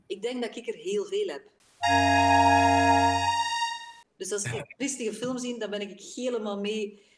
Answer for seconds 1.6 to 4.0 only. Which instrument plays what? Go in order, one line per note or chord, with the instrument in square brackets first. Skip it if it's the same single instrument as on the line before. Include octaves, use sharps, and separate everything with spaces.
[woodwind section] F#2 F5 G#5 [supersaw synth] A#5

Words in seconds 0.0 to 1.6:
Ik denk dat ik er heel veel heb.